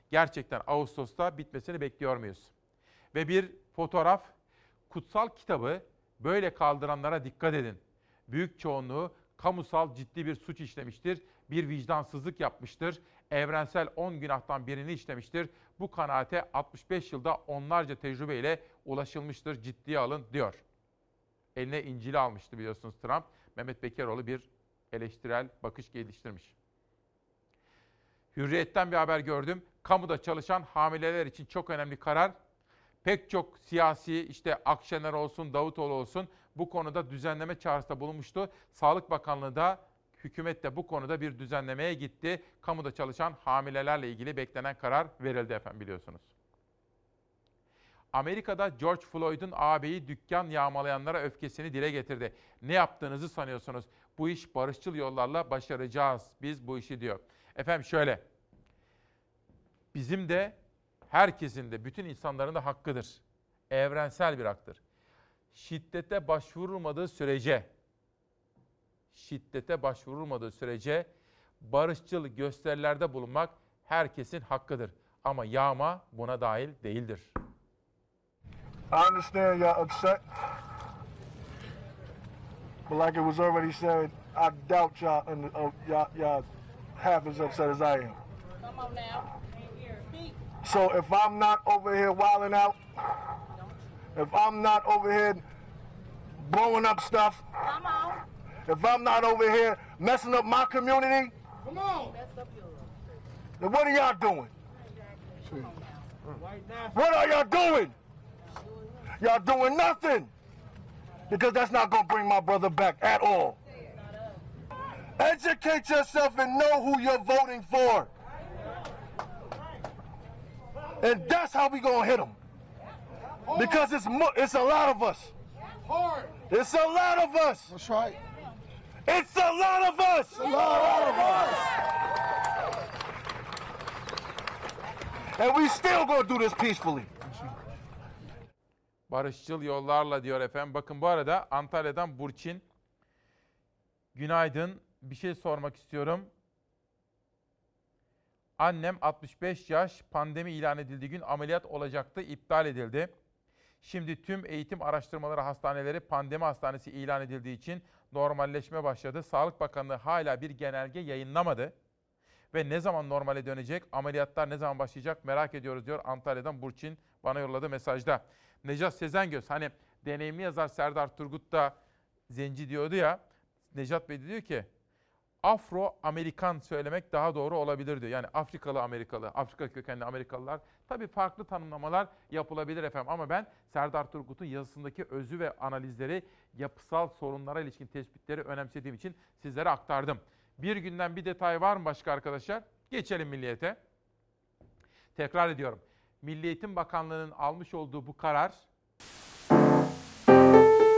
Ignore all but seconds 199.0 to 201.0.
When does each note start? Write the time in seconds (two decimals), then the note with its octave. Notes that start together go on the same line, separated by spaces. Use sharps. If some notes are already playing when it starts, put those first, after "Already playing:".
199.50 F1 F2 D3 F3 A3
200.28 F2 C3 G3 C4 G4
200.54 A4
200.80 A4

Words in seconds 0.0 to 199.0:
Gerçekten Ağustos'ta bitmesini bekliyor muyuz? Ve bir fotoğraf, kutsal kitabı böyle kaldıranlara dikkat edin. Büyük çoğunluğu kamusal ciddi bir suç işlemiştir, bir vicdansızlık yapmıştır, evrensel 10 günahtan birini işlemiştir. Bu kanaate 65 yılda onlarca tecrübeyle ulaşılmıştır, ciddiye alın diyor. Eline İncil'i almıştı biliyorsunuz Trump. Mehmet Bekeroğlu bir eleştirel bakış geliştirmiş. Hürriyet'ten bir haber gördüm. Kamuda çalışan hamileler için çok önemli karar. Pek çok siyasi işte Akşener olsun, Davutoğlu olsun bu konuda düzenleme çağrısında bulunmuştu. Sağlık Bakanlığı da hükümet de bu konuda bir düzenlemeye gitti. Kamuda çalışan hamilelerle ilgili beklenen karar verildi efendim biliyorsunuz. Amerika'da George Floyd'un ağabeyi dükkan yağmalayanlara öfkesini dile getirdi. Ne yaptığınızı sanıyorsunuz? Bu iş barışçıl yollarla başaracağız biz bu işi diyor. Efendim şöyle. Bizim de herkesin de bütün insanların da hakkıdır. Evrensel bir haktır. Şiddete başvurulmadığı sürece şiddete başvurulmadığı sürece barışçıl gösterilerde bulunmak herkesin hakkıdır. Ama yağma buna dahil değildir. I understand y'all upset. But like it was already said, I doubt y'all, under, uh, y'all, y'all half as upset as I am. Come on now. Speak. So if I'm not over here wilding out, if I'm not over here blowing up stuff, Come on. if I'm not over here messing up my community, Come on. then what are y'all doing? What are y'all doing? Y'all doing nothing. Because that's not going to bring my brother back at all. Educate yourself and know who you're voting for. And that's how we going to hit them. Because it's mo- it's a lot of us. It's a lot of us. That's right. It's a lot of us. a lot of us. And we still going to do this peacefully. Barışçıl yollarla diyor efendim. Bakın bu arada Antalya'dan Burçin. Günaydın. Bir şey sormak istiyorum. Annem 65 yaş pandemi ilan edildiği gün ameliyat olacaktı, iptal edildi. Şimdi tüm eğitim araştırmaları hastaneleri pandemi hastanesi ilan edildiği için normalleşme başladı. Sağlık Bakanlığı hala bir genelge yayınlamadı. Ve ne zaman normale dönecek, ameliyatlar ne zaman başlayacak merak ediyoruz diyor Antalya'dan Burçin bana yolladığı mesajda. Necat Sezengöz hani deneyimli yazar Serdar Turgut da zenci diyordu ya. Necat Bey diyor ki Afro-Amerikan söylemek daha doğru olabilir diyor. Yani Afrikalı Amerikalı, Afrika kökenli Amerikalılar. Tabii farklı tanımlamalar yapılabilir efendim ama ben Serdar Turgut'un yazısındaki özü ve analizleri, yapısal sorunlara ilişkin tespitleri önemsediğim için sizlere aktardım. Bir günden bir detay var mı başka arkadaşlar? Geçelim milliyete. Tekrar ediyorum. Milli Eğitim Bakanlığı'nın almış olduğu bu karar,